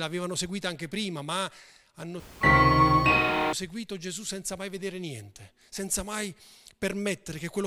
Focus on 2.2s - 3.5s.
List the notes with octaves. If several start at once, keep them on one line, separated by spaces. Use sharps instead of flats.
C#2 C3 D#3 C#6 B6
D#4 F#4 A#4 D#7